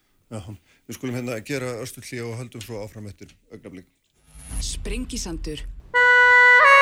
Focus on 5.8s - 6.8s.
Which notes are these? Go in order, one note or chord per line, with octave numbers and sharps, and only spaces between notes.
B4
D#5
C#5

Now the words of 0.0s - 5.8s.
Já, við skulum hérna gera östullí og höldum svo áfram eftir augnablík. Sprengisandur.